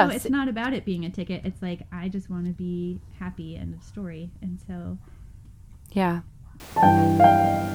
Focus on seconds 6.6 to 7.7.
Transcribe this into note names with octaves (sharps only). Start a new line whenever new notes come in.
A5
G2 E3 G5
F5
G5